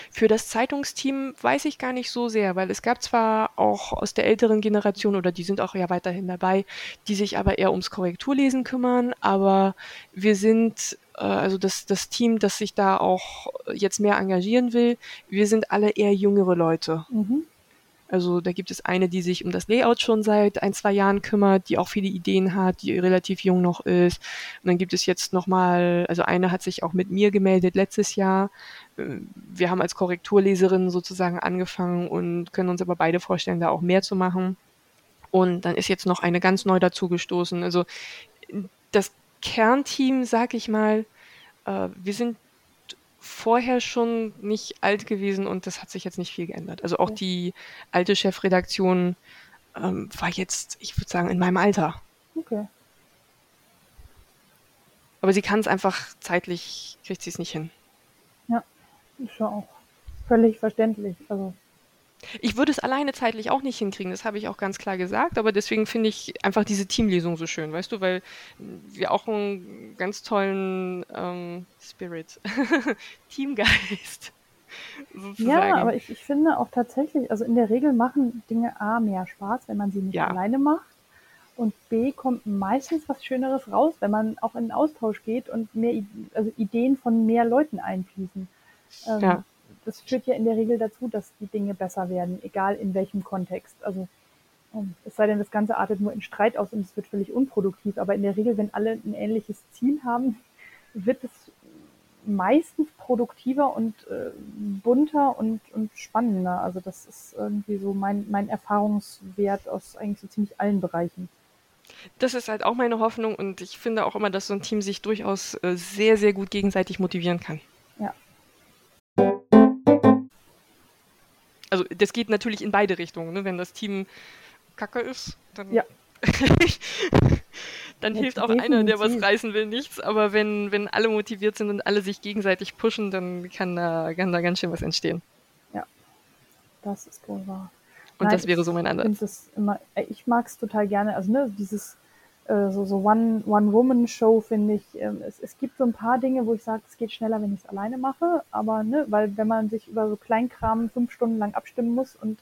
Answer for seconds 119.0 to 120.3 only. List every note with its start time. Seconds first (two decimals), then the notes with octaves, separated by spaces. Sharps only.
119.18 G3 B3
119.52 A3 C4
119.87 B3 D4
120.03 A3 C4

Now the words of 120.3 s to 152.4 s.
Also das geht natürlich in beide Richtungen. Ne? Wenn das Team kacke ist, dann, ja. dann ja, hilft auch einer, der was reißen will, nichts. Aber wenn, wenn alle motiviert sind und alle sich gegenseitig pushen, dann kann da, kann da ganz schön was entstehen. Ja, das ist wohl wahr. Und Nein, das wäre so mein Ansatz. Ich mag es total gerne. Also ne, dieses äh, so, so One-Woman-Show, finde ich. Ähm, es, es gibt so ein paar Dinge, wo ich sage, es geht schneller, wenn ich es alleine mache. Aber, ne, weil wenn man sich über so Kleinkram fünf Stunden lang abstimmen muss und